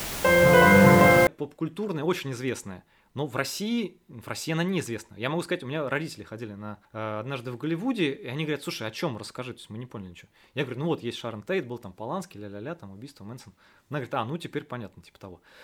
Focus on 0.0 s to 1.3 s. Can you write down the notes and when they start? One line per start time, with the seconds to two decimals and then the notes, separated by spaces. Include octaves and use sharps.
0.25 F2 C5
0.43 D3 F3
0.53 B4
0.62 G2 C5
0.81 D3 F3
1.00 A#2 C5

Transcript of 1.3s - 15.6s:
поп-культурная, очень известная. Но в России, в России она неизвестна. Я могу сказать, у меня родители ходили на э, однажды в Голливуде, и они говорят, слушай, о чем расскажи, то есть мы не поняли ничего. Я говорю, ну вот есть Шарон Тейт, был там Поланский, ля-ля-ля, там убийство Мэнсон. Она говорит, а, ну теперь понятно, типа того.